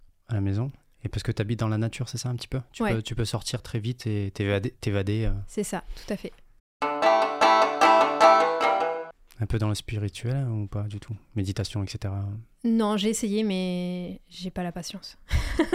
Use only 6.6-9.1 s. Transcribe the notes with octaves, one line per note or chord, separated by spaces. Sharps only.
D3
A3 E4 G4
D3
A3 E4 G4
D3
A3 E4 G4
D3
A3 E4 G4
E3
G3 A#3 E4
E3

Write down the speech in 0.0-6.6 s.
À la maison. Et parce que tu habites dans la nature, c'est ça un petit peu? Tu, Ouais. peux, tu peux sortir très vite et t'évader, euh, C'est ça, tout à fait.